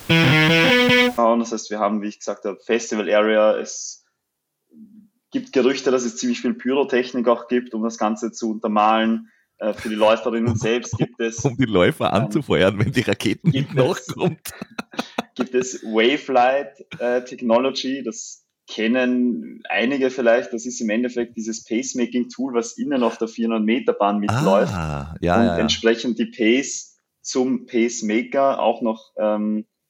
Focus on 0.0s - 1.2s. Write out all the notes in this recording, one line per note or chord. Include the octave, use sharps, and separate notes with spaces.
E3
C3
D#3
E3
C4
B3
B3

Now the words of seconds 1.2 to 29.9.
hauen. Das heißt, wir haben, wie ich gesagt habe, Festival Area. Es gibt Gerüchte, dass es ziemlich viel Pyrotechnik auch gibt, um das Ganze zu untermalen. Äh, für die Läuferinnen selbst gibt es. Um die Läufer ähm, anzufeuern, wenn die Raketen nicht noch kommt. Gibt es Wavelight äh, Technology, das kennen einige vielleicht, das ist im Endeffekt dieses Pacemaking-Tool, was innen auf der 400-Meter-Bahn mitläuft ah, ja, und ja, ja. entsprechend die Pace zum Pacemaker auch noch ähm,